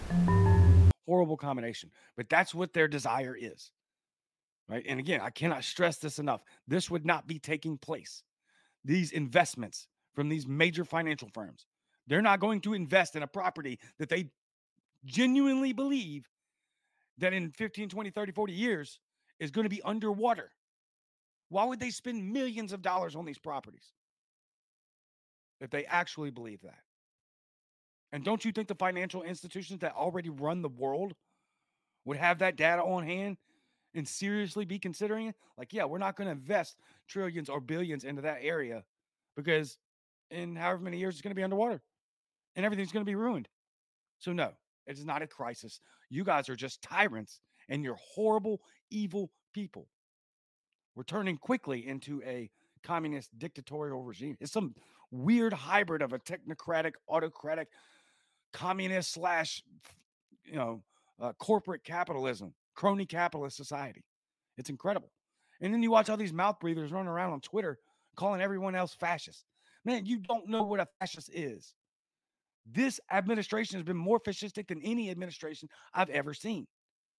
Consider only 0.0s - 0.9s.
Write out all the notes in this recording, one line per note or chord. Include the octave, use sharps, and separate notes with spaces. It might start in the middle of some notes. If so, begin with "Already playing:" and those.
F3
G2
F2
F2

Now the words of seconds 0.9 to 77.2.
Horrible combination. But that's what their desire is. Right. And again, I cannot stress this enough. This would not be taking place. These investments from these major financial firms, they're not going to invest in a property that they genuinely believe that in 15, 20, 30, 40 years is going to be underwater. Why would they spend millions of dollars on these properties if they actually believe that? And don't you think the financial institutions that already run the world would have that data on hand and seriously be considering it? Like, yeah, we're not going to invest trillions or billions into that area because in however many years it's going to be underwater and everything's going to be ruined. So, no, it is not a crisis. You guys are just tyrants and you're horrible, evil people. We're turning quickly into a communist dictatorial regime. It's some weird hybrid of a technocratic, autocratic, communist slash, you know, uh, corporate capitalism, crony capitalist society. It's incredible. And then you watch all these mouth breathers running around on Twitter calling everyone else fascist. Man, you don't know what a fascist is. This administration has been more fascistic than any administration I've ever seen.